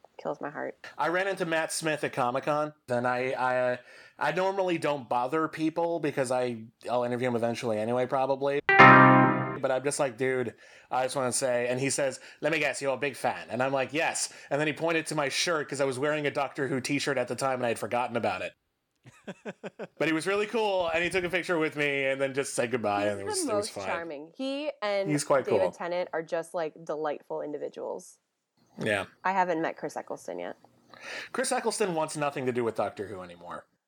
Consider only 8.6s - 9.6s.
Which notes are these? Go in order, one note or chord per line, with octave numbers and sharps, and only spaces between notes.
G4
C3 G3 C4 D#4 F4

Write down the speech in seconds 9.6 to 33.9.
But I'm just like, dude, I just want to say. And he says, "Let me guess, you're a big fan." And I'm like, "Yes." And then he pointed to my shirt because I was wearing a Doctor Who T-shirt at the time, and I had forgotten about it. But he was really cool, and he took a picture with me, and then just said goodbye, and it was, He's the it was charming. He and He's quite David cool. Tennant are just like delightful individuals. Yeah, I haven't met Chris Eccleston yet. Chris Eccleston wants nothing to do with Doctor Who anymore.